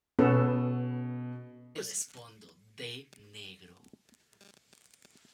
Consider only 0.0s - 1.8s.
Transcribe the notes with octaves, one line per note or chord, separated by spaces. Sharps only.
B2 B3 C#4 A4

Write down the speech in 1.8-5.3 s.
Pues, respondo, de negro.